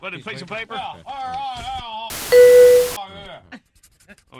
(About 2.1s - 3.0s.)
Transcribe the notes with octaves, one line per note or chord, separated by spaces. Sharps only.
B4